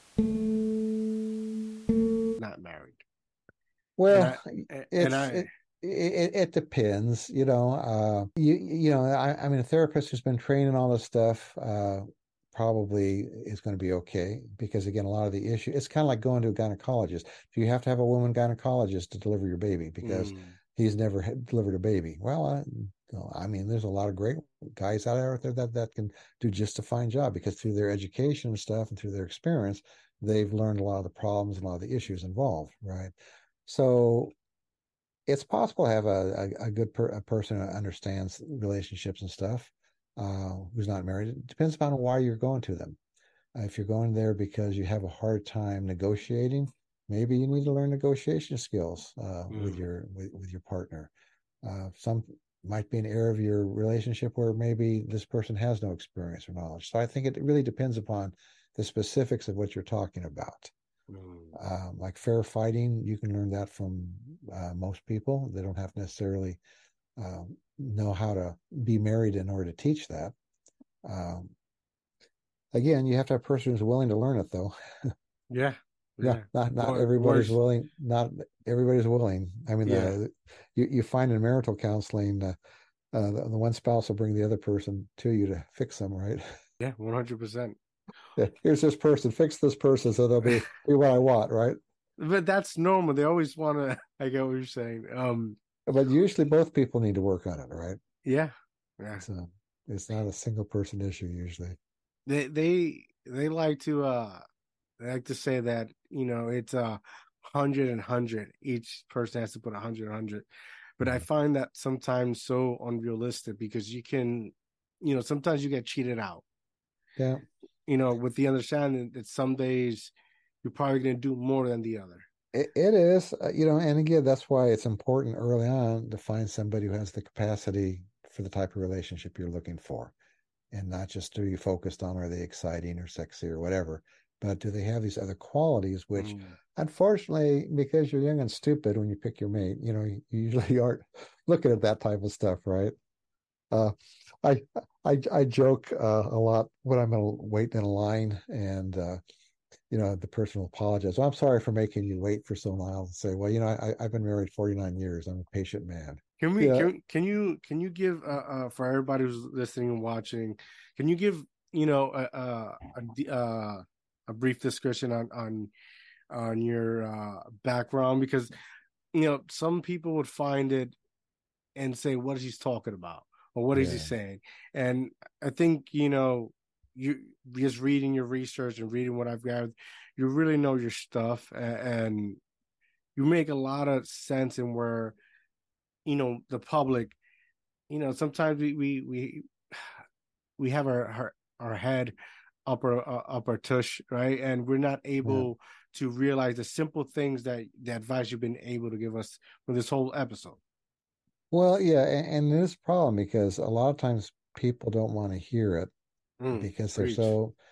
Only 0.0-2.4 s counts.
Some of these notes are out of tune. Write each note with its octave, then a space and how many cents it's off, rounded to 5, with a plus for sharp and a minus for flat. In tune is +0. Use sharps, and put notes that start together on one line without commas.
A3 -10
A3 +40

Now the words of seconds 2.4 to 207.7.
not married. Well, and I, and I it, it, it, depends, you know. Uh, you you know, I, I, mean, a therapist who's been trained in all this stuff uh, probably is going to be okay because, again, a lot of the issue it's kind of like going to a gynecologist. Do you have to have a woman gynecologist to deliver your baby because mm. he's never delivered a baby? Well, I, I mean, there's a lot of great guys out there that that can do just a fine job because through their education and stuff and through their experience, they've learned a lot of the problems and a lot of the issues involved, right? So it's possible to have a, a, a good per, a person who understands relationships and stuff uh, who's not married. It depends upon why you're going to them. Uh, if you're going there because you have a hard time negotiating, maybe you need to learn negotiation skills uh, mm. with your with, with your partner. Uh, some might be an area of your relationship where maybe this person has no experience or knowledge. So I think it really depends upon the specifics of what you're talking about. Mm. Uh, like fair fighting, you can learn that from uh, most people. They don't have to necessarily uh, know how to be married in order to teach that. Um, again, you have to have a person who's willing to learn it, though. yeah. Yeah, not not everybody's willing. Not everybody's willing. I mean, yeah. the, you you find in marital counseling, uh, uh, the, the, one spouse will bring the other person to you to fix them, right? Yeah, one hundred percent. Here's this person. Fix this person, so they'll be be what I want, right? But that's normal. They always want to. I get what you're saying. Um, but usually both people need to work on it, right? Yeah, yeah. So it's not a single person issue usually. They they they like to uh they like to say that you know it's a hundred and hundred. Each person has to put a hundred hundred. But I mm-hmm. find that sometimes so unrealistic because you can, you know, sometimes you get cheated out. Yeah. You know, with the understanding that some days you're probably going to do more than the other. it, it is, uh, you know, and again, that's why it's important early on to find somebody who has the capacity for the type of relationship you're looking for and not just to be focused on are they exciting or sexy or whatever but do they have these other qualities which mm. unfortunately because you're young and stupid when you pick your mate you know you usually aren't looking at that type of stuff right uh, I, I i joke uh, a lot when i'm waiting in a line and uh, you know the person will apologize. Well i'm sorry for making you wait for so long. I'll say well you know I, i've been married 49 years. I'm a patient man. Can we yeah. can, can you can you give uh, uh, for everybody who's listening and watching can you give you know a, a, a, uh, a brief description on on on your uh, background? Because you know some people would find it and say what is he talking about or what yeah. is he saying and i think you know you just reading your research and reading what i've gathered you really know your stuff and, and you make a lot of sense in where you know the public you know sometimes we we we, we have our, our our head upper uh, upper tush, right? And we're not able yeah. to realize the simple things that the advice you've been able to give us for this whole episode. Well, yeah, and, and it is a problem because a lot of times people don't want to hear it mm, because they're so